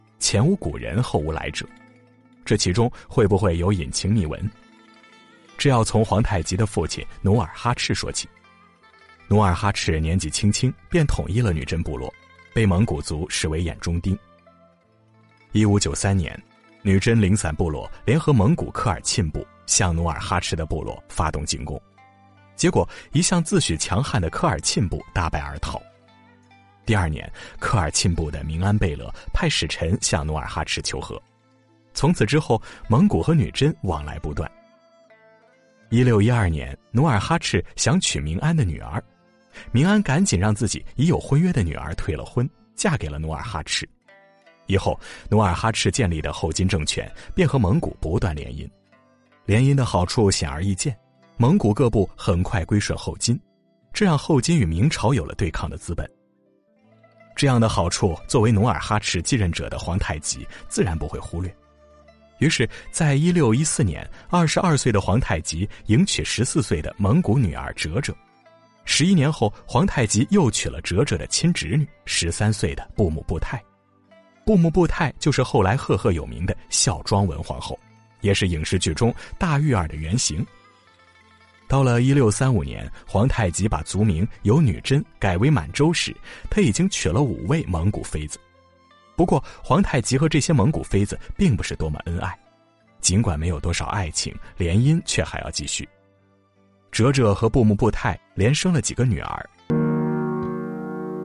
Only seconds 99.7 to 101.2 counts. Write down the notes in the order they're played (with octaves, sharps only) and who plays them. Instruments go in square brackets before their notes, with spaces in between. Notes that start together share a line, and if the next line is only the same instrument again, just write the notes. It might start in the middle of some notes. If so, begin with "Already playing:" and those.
Already playing: [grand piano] D#3 F#3 A#3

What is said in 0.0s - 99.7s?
前无古人后无来者，这其中会不会有隐情秘闻？这要从皇太极的父亲努尔哈赤说起。努尔哈赤年纪轻轻便统一了女真部落，被蒙古族视为眼中钉。一五九三年，女真零散部落联合蒙古科尔沁部向努尔哈赤的部落发动进攻，结果一向自诩强悍的科尔沁部大败而逃。第二年，科尔沁部的明安贝勒派使臣向努尔哈赤求和，从此之后，蒙古和女真往来不断。一六一二年，努尔哈赤想娶明安的女儿，明安赶紧让自己已有婚约的女儿退了婚，嫁给了努尔哈赤。以后，努尔哈赤建立的后金政权便和蒙古不断联姻，联姻的好处显而易见，蒙古各部很快归顺后金，这让后金与明朝有了对抗的资本。这样的好处，作为努尔哈赤继任者的皇太极自然不会忽略。于是，在一六一四年，二十二岁的皇太极迎娶十四岁的蒙古女儿哲哲。十一年后，皇太极又娶了哲哲的亲侄女，十三岁的布木布泰。布木布泰就是后来赫赫有名的孝庄文皇后，也是影视剧中大玉儿的原型。到了一六三五年，皇太极把族名由女真改为满洲时，他已经娶了五位蒙古妃子。不过，皇太极和这些蒙古妃子并不是多么恩爱，尽管没有多少爱情，联姻却还要继续。哲哲和布木布泰连生了几个女儿，